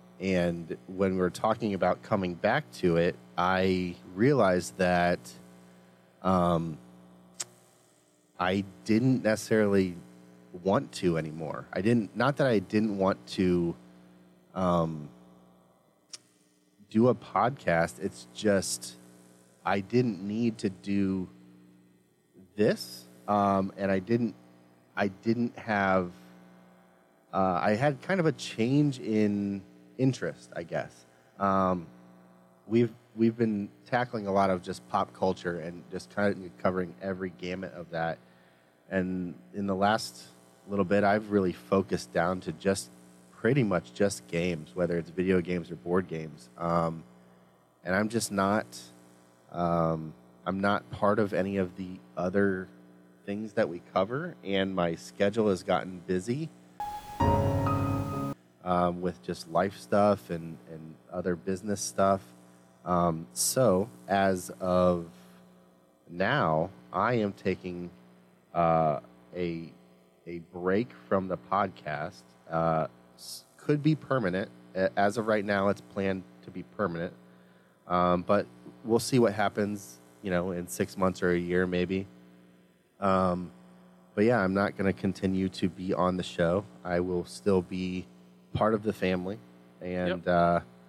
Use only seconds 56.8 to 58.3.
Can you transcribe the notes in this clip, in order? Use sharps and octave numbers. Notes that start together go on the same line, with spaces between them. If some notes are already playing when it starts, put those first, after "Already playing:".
Already playing: G#5
G#1 F#2 C#3 G#3 A#5
D#6
C#3 G#3